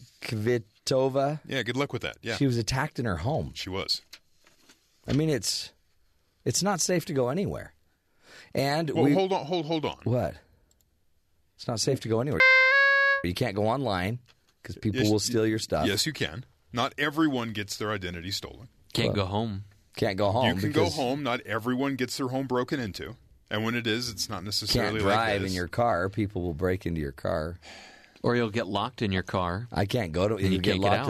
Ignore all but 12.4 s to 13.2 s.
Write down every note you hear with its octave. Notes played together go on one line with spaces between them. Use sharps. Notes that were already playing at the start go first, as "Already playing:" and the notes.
Already playing: C5
C#5